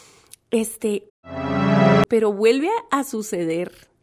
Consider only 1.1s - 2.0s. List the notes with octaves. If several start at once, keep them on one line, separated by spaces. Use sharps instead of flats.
F2 C#3 G3 E5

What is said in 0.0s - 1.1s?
Este,